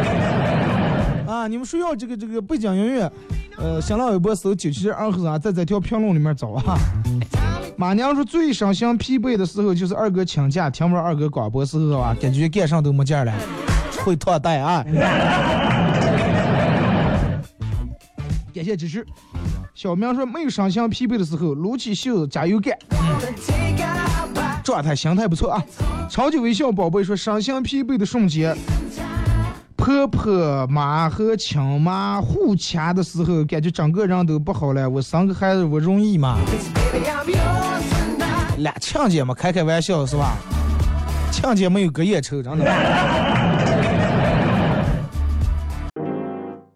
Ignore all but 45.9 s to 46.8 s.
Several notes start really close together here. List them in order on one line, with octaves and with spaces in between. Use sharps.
D#3 G2 F#3 C4 G#3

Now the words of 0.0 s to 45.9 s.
啊，你们需要这个这个背景音乐，呃，新浪微博搜九七二和尚，在这条评论里面找啊。马娘说最身心疲惫的时候就是二哥请假听不着二哥广播时候啊，感觉干啥都没劲儿了，会拖带啊。感谢支持。小明说没有身心疲惫的时候，撸起袖子加油干状态心态不错啊。长久微笑宝贝说身心疲惫的瞬间。婆婆妈和亲妈互掐的时候，感觉整个人都不好了。我生个孩子我容易吗？俩亲姐嘛，开开玩笑是吧？亲姐没有隔夜仇，真的。